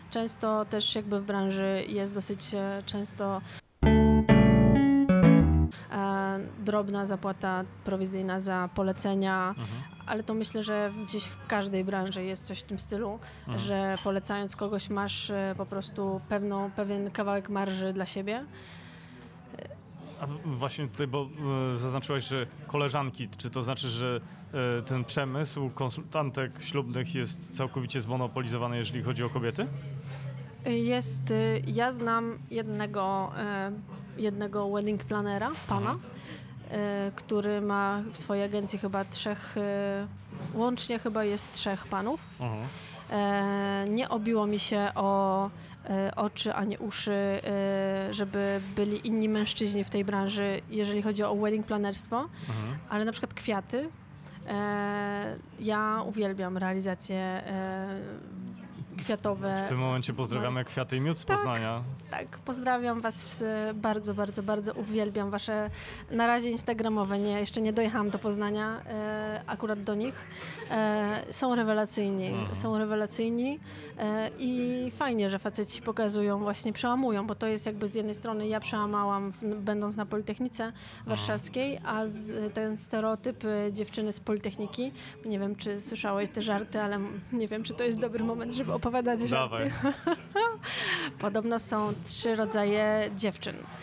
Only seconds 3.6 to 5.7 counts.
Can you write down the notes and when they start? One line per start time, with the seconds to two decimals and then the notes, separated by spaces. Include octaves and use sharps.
3.83 D2 A3
4.29 A#1 C#3 G3 A3
4.75 C#4
5.09 F#3
5.23 E3 A3 A#3 C#4
5.40 D#2